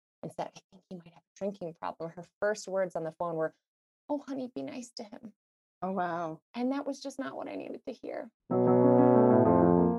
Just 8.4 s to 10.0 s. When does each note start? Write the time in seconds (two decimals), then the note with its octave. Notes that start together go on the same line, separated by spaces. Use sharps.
8.51 B2 F#3
8.67 F#3
8.83 C#4
8.98 C#4
9.14 A3
9.30 A2
9.45 F2 F3
9.62 F3
9.77 A#3